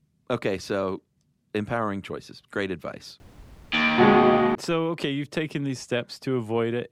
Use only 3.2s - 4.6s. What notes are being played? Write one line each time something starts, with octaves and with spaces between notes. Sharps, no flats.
D#2
B2 G#3